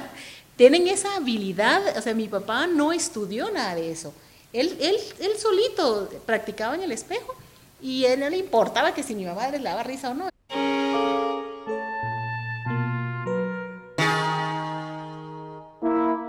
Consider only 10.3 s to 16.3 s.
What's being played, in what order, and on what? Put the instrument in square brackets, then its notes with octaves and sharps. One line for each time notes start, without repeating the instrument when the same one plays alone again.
[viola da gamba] C#4 [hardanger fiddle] G#4 A#4
[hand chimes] A4 F5 D6
[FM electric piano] A3 A4 C#5 [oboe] A5
[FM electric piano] A#2
[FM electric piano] B2 A#3 [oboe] F4
[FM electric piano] F#3 B4 [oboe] A#4
[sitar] D#3 G#4
[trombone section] A#3 E4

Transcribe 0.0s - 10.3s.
Tienen esa habilidad, o sea, mi papá no estudió nada de eso. Él, él, él solito practicaba en el espejo y él no le importaba que si mi mamá le daba risa o no.